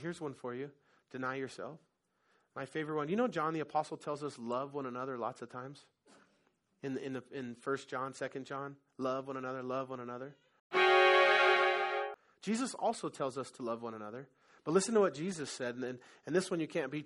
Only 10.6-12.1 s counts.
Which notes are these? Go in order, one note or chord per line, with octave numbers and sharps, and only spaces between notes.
F#4 G#4 C#5 D#5 F5 G5